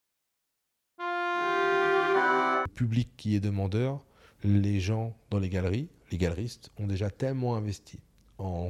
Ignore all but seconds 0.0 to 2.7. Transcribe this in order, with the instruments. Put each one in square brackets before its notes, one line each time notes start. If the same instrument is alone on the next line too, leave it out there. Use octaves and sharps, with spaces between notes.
[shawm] F4
[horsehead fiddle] G4
[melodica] C4 E4 D5 [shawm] F#5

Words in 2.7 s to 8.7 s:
public qui est demandeur, les gens dans les galeries, les galeristes, ont déjà tellement investi en